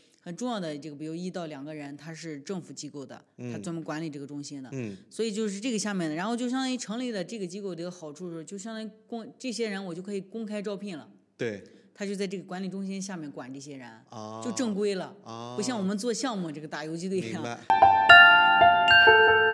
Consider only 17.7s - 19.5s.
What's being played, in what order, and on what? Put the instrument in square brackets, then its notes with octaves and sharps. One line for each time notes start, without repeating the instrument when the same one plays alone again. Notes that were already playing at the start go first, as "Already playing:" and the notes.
Already playing: [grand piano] G5 A5
G5
[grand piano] F5 [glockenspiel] F6 A6 F7
[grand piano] F5
[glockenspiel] G6 F7
[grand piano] A4
A4